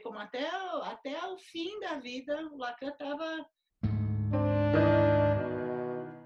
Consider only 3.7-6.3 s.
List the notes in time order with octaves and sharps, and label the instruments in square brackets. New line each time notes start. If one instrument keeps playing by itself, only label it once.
[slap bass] D2 G#2 A3
[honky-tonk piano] C4 [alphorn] D4
[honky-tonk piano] D#3 E3 D#5
[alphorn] B2